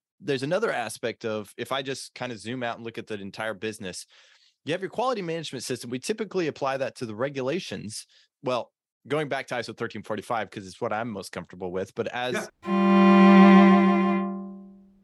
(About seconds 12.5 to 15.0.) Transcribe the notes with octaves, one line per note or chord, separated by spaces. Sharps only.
G3 F4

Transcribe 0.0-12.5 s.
there's another aspect of if I just kind of zoom out and look at the entire business, you have your quality management system. We typically apply that to the regulations. Well, going back to ISO 1345 because it's what I'm most comfortable with, but as yeah.